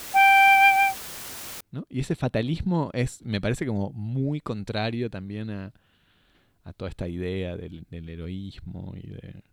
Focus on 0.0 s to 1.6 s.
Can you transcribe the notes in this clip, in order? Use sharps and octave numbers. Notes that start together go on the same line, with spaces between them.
G5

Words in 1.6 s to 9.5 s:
¿no? Y ese fatalismo es, me parece como muy contrario también a, toda esta idea del, heroísmo y de...